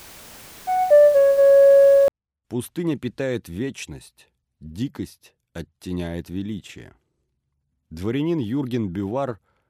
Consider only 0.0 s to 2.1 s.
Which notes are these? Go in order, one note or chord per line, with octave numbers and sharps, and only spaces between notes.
F#5
D5
C#5
C#5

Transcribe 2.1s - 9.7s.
Пустыня питает вечность, дикость оттеняет величие. Дворянин Юрген Бювар